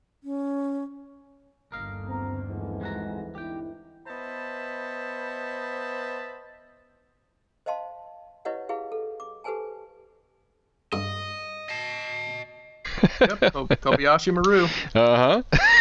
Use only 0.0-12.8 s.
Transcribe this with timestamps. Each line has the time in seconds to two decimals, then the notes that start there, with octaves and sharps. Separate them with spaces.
0.23 C#4
1.72 G1 D#2 D3 A#4 D#5 F5
2.08 B3 C4 A#5
2.49 F2 G#2 E3
2.81 G#3 F#4 A#5
3.35 G1 D#4 E4 G4 G5
4.06 B3 C5 D#5 E5 A5 B5
7.66 C5 D#5 F5 A5 C6
8.45 E4 G4 B4 C#5 D#5 F#5
8.69 E4 G4 G#4 B4 F5
8.92 A4
9.20 D6
9.44 G4 A4 B4 C5 G#5 A5
10.93 G2 D#5
11.69 D#5 A5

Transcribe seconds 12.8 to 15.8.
yep. Kobayashi Maru. Uh